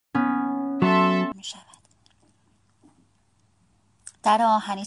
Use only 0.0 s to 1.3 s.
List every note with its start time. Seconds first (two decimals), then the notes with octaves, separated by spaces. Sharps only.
0.14 B3 C#4
0.82 F#3 A4 E5 A5 C6